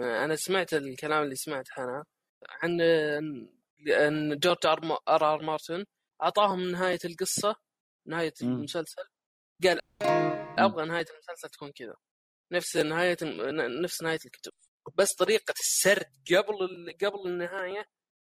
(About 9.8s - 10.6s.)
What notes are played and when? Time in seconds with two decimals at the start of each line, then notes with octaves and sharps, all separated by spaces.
10.01 G#3
10.04 F4
10.08 D#3